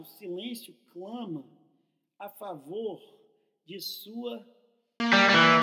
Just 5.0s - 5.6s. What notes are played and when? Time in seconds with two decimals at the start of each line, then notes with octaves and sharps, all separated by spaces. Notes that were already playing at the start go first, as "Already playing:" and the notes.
Already playing: A#3
5.13 G3
5.29 G3
5.34 E3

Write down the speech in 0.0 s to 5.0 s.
o silêncio clama a favor de sua